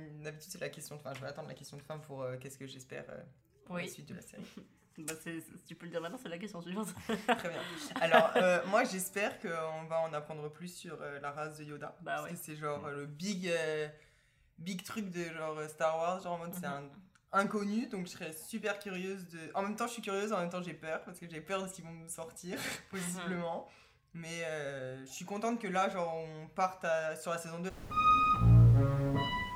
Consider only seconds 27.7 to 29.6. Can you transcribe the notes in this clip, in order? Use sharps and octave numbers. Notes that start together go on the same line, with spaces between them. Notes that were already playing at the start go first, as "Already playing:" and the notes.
D#6
A#1
C#3
B5